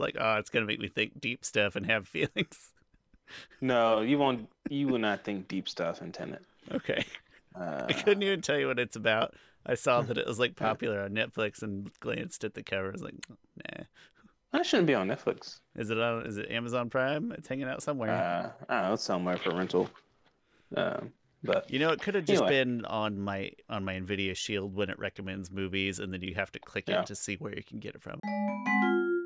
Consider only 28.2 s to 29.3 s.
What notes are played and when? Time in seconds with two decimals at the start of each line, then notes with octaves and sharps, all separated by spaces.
28.23 G#3 D5
28.48 B3
28.66 G#3 C4 F#5
28.82 F4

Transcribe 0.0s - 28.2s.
Like, oh, it's gonna make me think deep stuff and have feelings. No, you won't. You will not think deep stuff in Tenet. Okay. Uh, I couldn't even tell you what it's about. I saw that it was like popular on Netflix and glanced at the cover. I was like, nah. That shouldn't be on Netflix. Is it on? Is it Amazon Prime? It's hanging out somewhere. Uh, I don't know, it's somewhere for rental. Um, but you know, it could have just anyway. been on my on my Nvidia Shield when it recommends movies, and then you have to click Yeah. it to see where you can get it from.